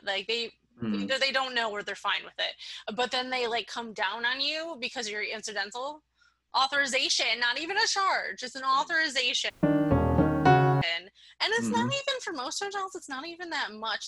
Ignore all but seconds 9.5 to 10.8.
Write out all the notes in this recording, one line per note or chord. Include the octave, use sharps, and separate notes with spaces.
D#3 D4
E1 C#4
D#3 C#4
C#3 F#4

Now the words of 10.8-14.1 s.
And it's not even for most hotels, it's not even that much.